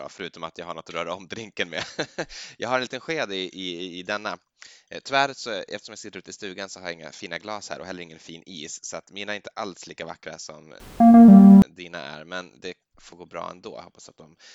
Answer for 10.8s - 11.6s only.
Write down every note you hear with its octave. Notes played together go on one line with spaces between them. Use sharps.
A#3
A#3
G3